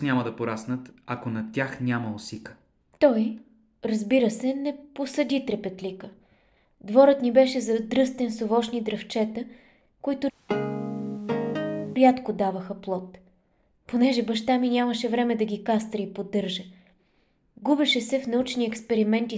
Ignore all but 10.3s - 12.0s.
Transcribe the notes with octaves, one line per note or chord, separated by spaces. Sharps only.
C#2 C#3 G#3 A#3 G#4
G#2 D#3 G#3 A#3 C#4 A#4
D#4 D#5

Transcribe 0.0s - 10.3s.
няма да пораснат, ако на тях няма осика. Той, разбира се, не посади трепетлика. Дворът ни беше задръстен с овощни дръвчета, които